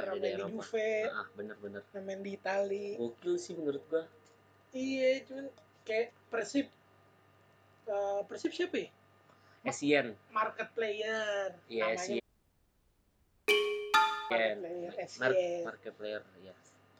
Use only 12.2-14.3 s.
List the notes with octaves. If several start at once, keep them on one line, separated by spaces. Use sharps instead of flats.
G#4 D7 F#7 G7
A5 D#6 F6 A6